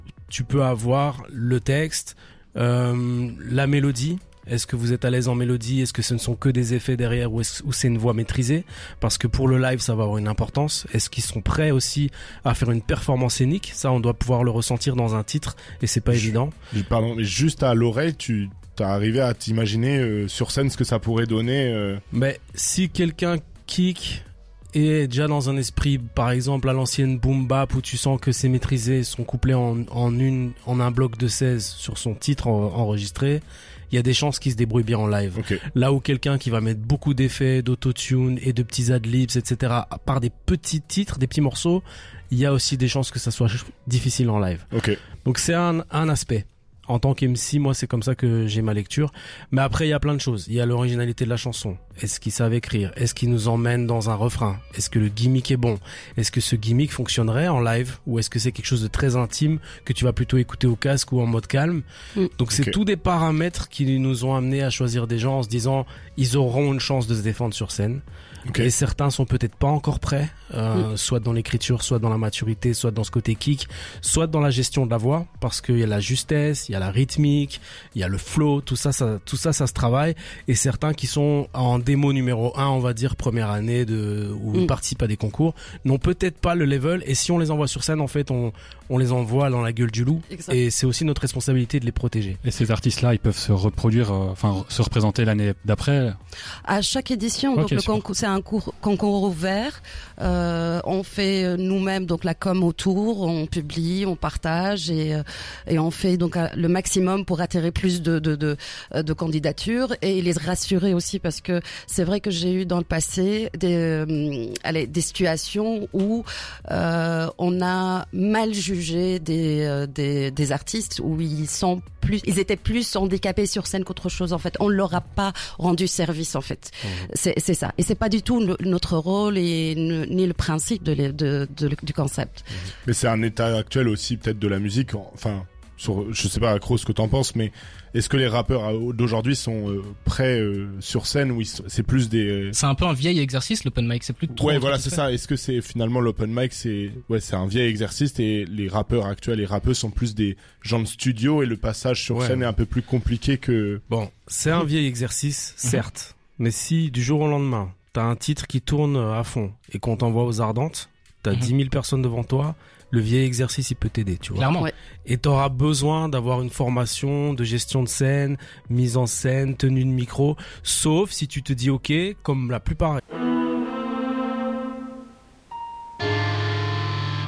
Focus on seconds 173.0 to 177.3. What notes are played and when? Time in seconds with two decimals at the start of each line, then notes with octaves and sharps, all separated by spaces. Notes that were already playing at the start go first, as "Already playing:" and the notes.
173.11 E3 B3
173.62 A#3 C4
175.51 A#5
176.01 G#2 D3 D4 F4